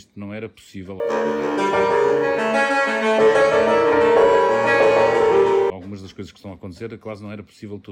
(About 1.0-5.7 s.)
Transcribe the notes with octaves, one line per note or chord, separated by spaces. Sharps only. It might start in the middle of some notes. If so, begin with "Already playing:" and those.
Already playing: A#4 C#5 D5
D2
D2
D2
G3
G3 A#4 D5
C#3
D2
C#4
A3
C#4
C#4
A3
A3
D3 A4 C#5
C#4 A4 C#5
A3 A#4 D5
E4 A#4 D5
D3
A#4 D5
A3
G3 A4 C#5
C#4
A#2
C#4 A#4 D5
A#2 A4 C#5
G3 C#5
A#2 A#4
A4
G3 G4 A#4
A#2